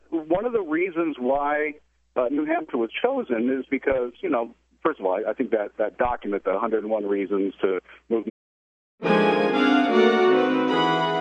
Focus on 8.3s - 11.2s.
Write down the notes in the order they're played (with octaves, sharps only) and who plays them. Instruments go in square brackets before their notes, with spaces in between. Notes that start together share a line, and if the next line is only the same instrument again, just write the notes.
[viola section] D#3 F3 G#3 A3 D4 G#5
C4 D4 G#4 F5 F#5
A3 A#3 F#4 A#4 D5 F#5
D#3 C4 B4
E3 G#4 F#5 B5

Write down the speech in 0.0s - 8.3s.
one of the reasons why uh, New Hampshire was chosen is because you know, first of all, I, I think that that document, the 101 Reasons to Move to